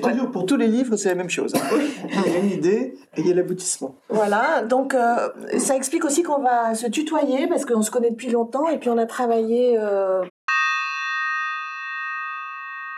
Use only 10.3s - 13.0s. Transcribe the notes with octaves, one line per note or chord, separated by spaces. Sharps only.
C#6 D#6 G6 A#6 E7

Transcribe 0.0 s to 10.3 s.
toujours pour tous les livres, c'est la même chose. Il y a une idée et il y a l'aboutissement. Voilà, donc euh, ça explique aussi qu'on va se tutoyer parce qu'on se connaît depuis longtemps et puis on a travaillé euh,